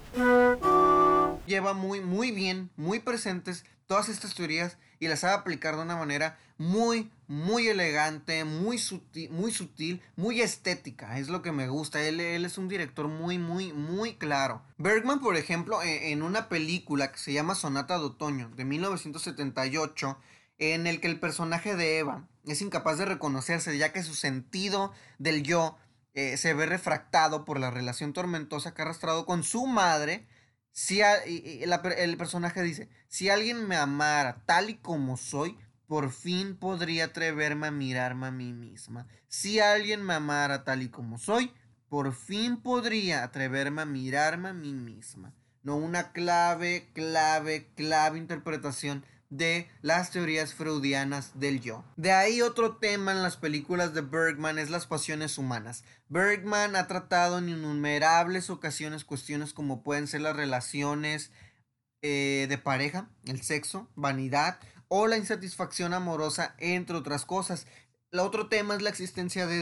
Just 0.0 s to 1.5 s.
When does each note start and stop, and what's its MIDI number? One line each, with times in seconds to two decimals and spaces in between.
0.15 0.50 59
0.15 0.53 71
0.62 1.32 52
0.62 1.32 62
0.62 1.32 66
0.62 1.24 86